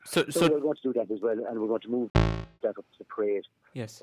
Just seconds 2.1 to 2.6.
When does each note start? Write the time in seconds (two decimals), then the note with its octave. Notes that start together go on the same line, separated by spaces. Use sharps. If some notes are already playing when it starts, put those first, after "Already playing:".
2.15 A1